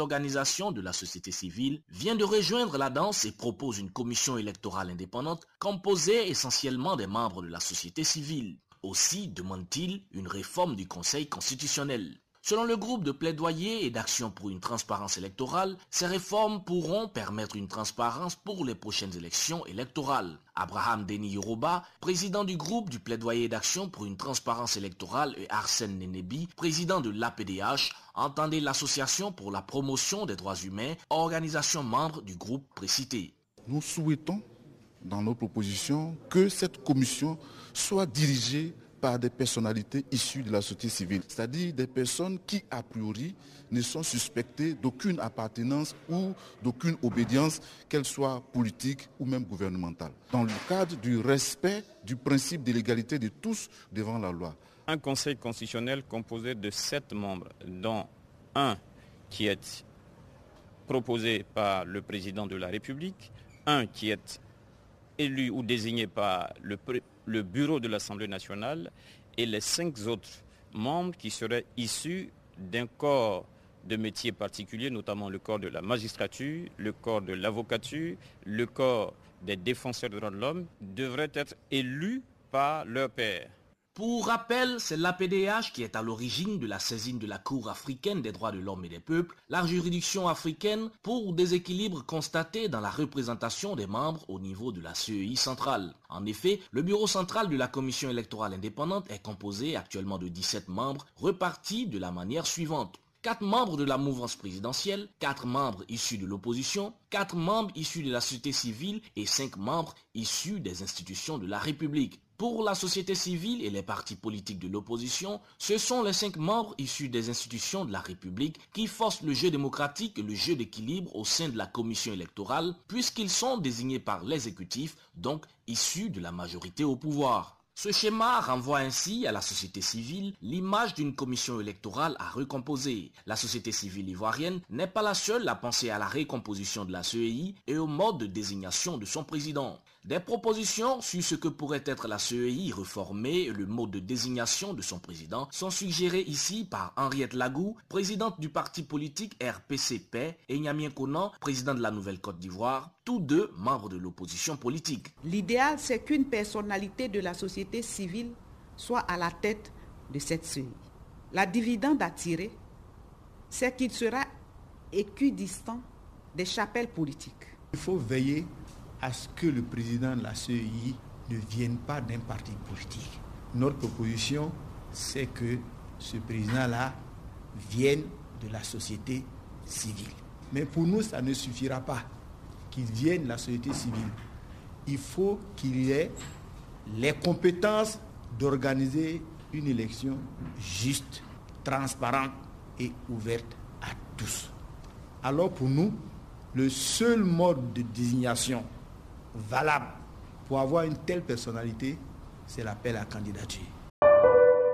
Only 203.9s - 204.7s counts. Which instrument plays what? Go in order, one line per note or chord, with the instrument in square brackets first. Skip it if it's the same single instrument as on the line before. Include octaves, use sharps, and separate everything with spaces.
[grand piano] D5
B4